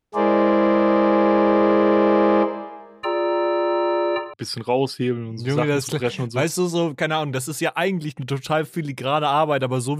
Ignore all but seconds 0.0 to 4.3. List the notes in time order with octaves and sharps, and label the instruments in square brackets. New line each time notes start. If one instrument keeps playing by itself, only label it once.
[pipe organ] G#3 E4 G#4 A#4 C5 D5
F4 G#4 D5 G5 A#5 E6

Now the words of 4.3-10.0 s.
bisschen raushebeln und so Junge, Sachen das- zu brechen und so. Weißt du, so, keine Ahnung, das ist ja eigentlich eine total filigrane Arbeit, aber so